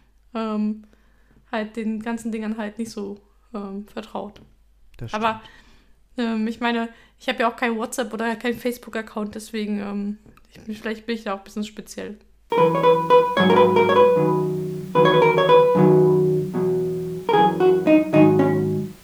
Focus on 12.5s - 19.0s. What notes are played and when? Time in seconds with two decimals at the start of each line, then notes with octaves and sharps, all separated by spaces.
12.52 A#4
12.57 F#2 E3 B4
12.75 C#5
12.83 B4
13.10 B4
13.37 G#2 F#3 C#5
13.50 A#4
13.56 B4
13.76 A#4
13.89 C#5
13.96 B4
14.16 F#2 D#3 F#3
14.95 E2 D#3 F#3 B4
15.05 C#5
15.14 B4
15.22 A#4
15.38 C#5
15.49 B4
15.75 F#2 D#3 F#3
16.54 E2 B2 F#3
17.29 A#4
17.33 E3 G#4
17.38 F#2
17.60 F#4
17.87 D#4
18.13 G#2 D#3 F#3 D#4
18.39 C#4